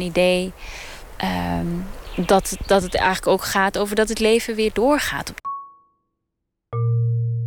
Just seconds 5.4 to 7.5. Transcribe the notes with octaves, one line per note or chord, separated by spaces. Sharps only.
C#6
A#2